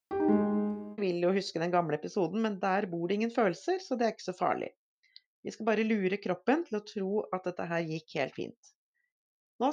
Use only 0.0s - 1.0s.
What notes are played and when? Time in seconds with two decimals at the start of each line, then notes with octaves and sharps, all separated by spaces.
0.11 G4
0.20 D#4
0.28 G#3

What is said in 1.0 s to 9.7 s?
vil jo huske den gamle episoden, men der bor det ingen følelser, så det er ikke så farlig. Vi skal bare lure kroppen til å tro at dette her gikk helt fint. Nå